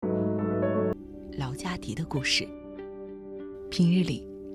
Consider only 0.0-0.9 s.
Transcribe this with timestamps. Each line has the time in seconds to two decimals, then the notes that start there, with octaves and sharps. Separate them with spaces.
0.02 G#2 F#3 A3 B4
0.38 G#2 F#3 A3 A4
0.50 B4
0.62 C#5
0.74 F#3 A3 C#5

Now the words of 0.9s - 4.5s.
劳加迪的故事。平日里，